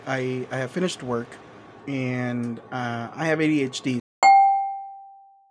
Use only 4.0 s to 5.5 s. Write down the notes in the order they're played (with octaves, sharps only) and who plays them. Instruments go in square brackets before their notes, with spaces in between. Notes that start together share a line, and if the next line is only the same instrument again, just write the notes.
[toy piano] G5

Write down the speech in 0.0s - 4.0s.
I I have finished work, and uh, I have ADHD,